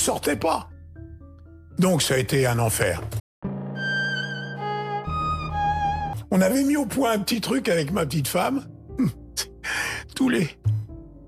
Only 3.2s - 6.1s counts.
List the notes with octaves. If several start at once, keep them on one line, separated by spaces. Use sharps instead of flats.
C#3 G3
G6
G#4
E1 D#2 D#6
G#5